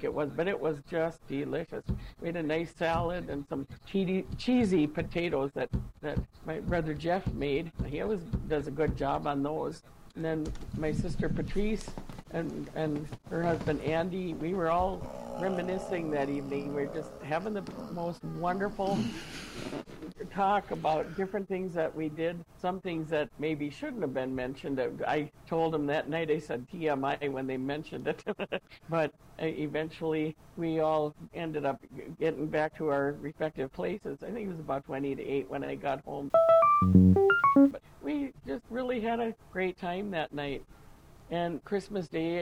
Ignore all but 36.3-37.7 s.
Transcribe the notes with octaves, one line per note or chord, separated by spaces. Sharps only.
E5
E5
D6
F#2
F#2
G4
F6
C#6
C#4